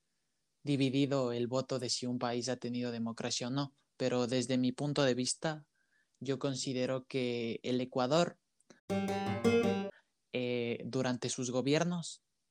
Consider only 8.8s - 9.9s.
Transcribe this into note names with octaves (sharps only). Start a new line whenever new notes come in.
G3
G3
A#2
A#3
G3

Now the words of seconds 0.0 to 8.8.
dividido el voto de si un país ha tenido democracia o no, pero desde mi punto de vista, yo considero que el Ecuador,